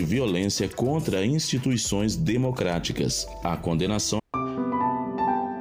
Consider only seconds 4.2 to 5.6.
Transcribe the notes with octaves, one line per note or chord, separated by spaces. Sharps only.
C3 D6
B3
B5
C3 A5
G3
A5
B3 G5